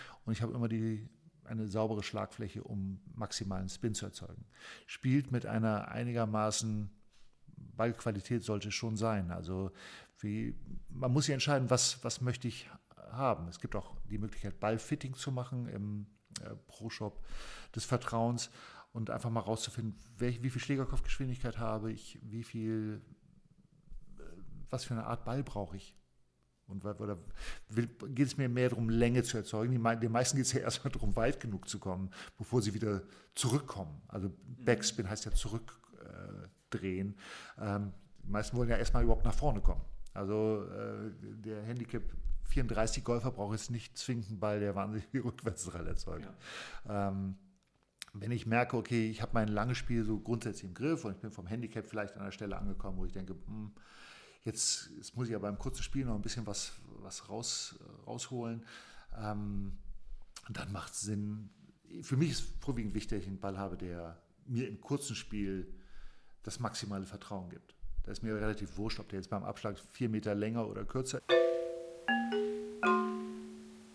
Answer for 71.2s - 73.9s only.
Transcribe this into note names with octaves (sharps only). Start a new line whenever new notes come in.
F4 B4 C5 E5
A#3
G#4
A3 F#4 C6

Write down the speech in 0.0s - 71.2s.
Und ich habe immer die, eine saubere Schlagfläche, um maximalen Spin zu erzeugen. Spielt mit einer einigermaßen Ballqualität sollte schon sein. Also wie, man muss sich entscheiden, was, was möchte ich haben. Es gibt auch die Möglichkeit, Ballfitting zu machen im äh, Pro-Shop des Vertrauens und einfach mal rauszufinden, welch, wie viel Schlägerkopfgeschwindigkeit habe ich, wie viel, äh, was für eine Art Ball brauche ich. Und oder will, geht es mir mehr darum, Länge zu erzeugen? Die, den meisten geht es ja erstmal darum, weit genug zu kommen, bevor sie wieder zurückkommen. Also mhm. Backspin heißt ja zurückdrehen. Äh, ähm, die meisten wollen ja erstmal überhaupt nach vorne kommen. Also äh, der Handicap 34 Golfer braucht jetzt nicht zwingend Ball, der wahnsinnig viel Rückwärtsdrall erzeugt. Ja. Ähm, wenn ich merke, okay, ich habe mein langes Spiel so grundsätzlich im Griff und ich bin vom Handicap vielleicht an der Stelle angekommen, wo ich denke, hm, jetzt, jetzt, muss ich aber im kurzen Spiel noch ein bisschen was, was raus, rausholen, ähm, dann macht es Sinn. Für mich ist vorwiegend wichtig, dass ich einen Ball habe, der mir im kurzen Spiel das maximale Vertrauen gibt. Da ist mir relativ wurscht, ob der jetzt beim Abschlag vier Meter länger oder kürzer